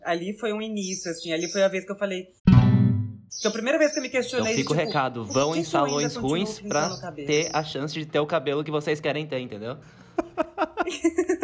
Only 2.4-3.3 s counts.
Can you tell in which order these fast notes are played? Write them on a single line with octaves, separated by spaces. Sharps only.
F#3 B2 G#2 G3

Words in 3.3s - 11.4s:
Que a primeira vez que eu me Então questionei. fica o tipo, recado, vão em salões ruins pra ter a chance de ter o cabelo que vocês querem ter, entendeu?